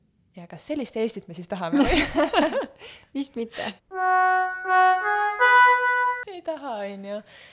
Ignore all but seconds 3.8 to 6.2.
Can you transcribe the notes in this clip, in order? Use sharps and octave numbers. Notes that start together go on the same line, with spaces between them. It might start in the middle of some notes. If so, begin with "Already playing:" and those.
F#4
F#4
G#4
B4
B4